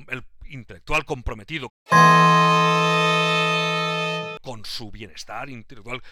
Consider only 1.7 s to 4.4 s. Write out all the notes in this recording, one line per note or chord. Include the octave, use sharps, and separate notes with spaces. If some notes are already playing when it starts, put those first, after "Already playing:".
E3 B3 A4 D#5 C6 G#6 A#6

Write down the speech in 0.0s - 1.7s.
el intelectual comprometido